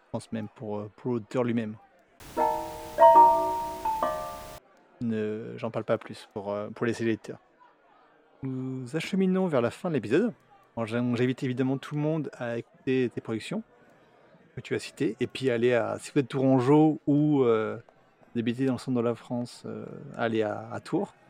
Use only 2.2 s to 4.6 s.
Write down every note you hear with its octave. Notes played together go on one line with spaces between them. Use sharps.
E4 A#4 D#5 F#5 G5 A5
D5 E5 A#5 C6
D#4 F#4 G5 A#5 D6
A5
C#5 D#5 F5 C6 D6